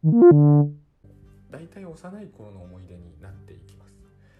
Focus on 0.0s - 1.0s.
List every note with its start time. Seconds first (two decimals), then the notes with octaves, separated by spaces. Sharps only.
0.03 D#3
0.12 A#3
0.22 F4
0.31 D3